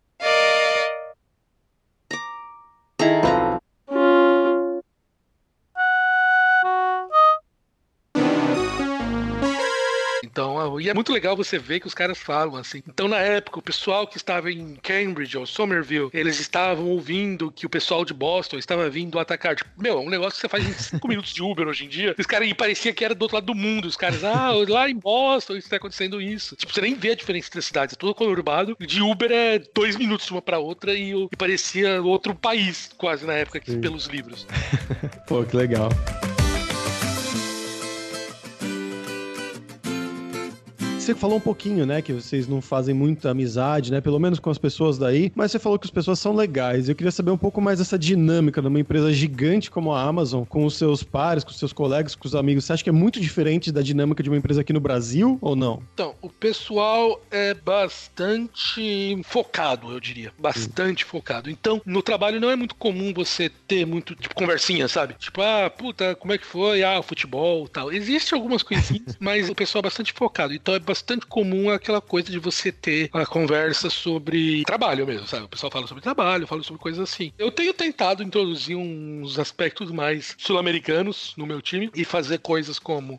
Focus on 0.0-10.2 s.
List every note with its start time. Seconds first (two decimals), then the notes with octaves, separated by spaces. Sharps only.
0.21 A#4 D5 D#5 F5
2.11 A#5 D6
2.99 D#3 D#4 E4 G#4 A4 A#5
3.23 B1 F3 C4 A4 B4 A#5
3.91 C#4 F4
5.78 F#5
6.64 F#4
7.13 D#5
8.15 C3 D#3 E3 B3 D4
8.54 G#1 F#4 D#6
8.79 C#4
9.00 G#1 A#3
9.42 C#4 C#5 B5
9.58 A#4 C5 B5 G#6